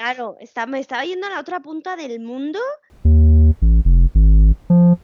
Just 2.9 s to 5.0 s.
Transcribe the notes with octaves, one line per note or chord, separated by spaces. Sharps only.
D#2
A1
F1
G#1
F3